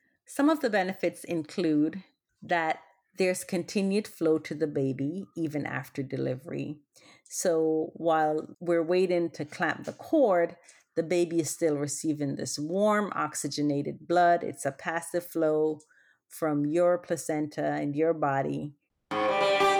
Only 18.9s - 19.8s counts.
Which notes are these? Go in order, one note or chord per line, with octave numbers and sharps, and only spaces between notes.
G#2
G3
G3
G4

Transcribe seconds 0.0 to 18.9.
some of the benefits include that there's continued flow to the baby even after delivery. So while we're waiting to clamp the cord, the baby is still receiving this warm, oxygenated blood. It's a passive flow from your placenta and your body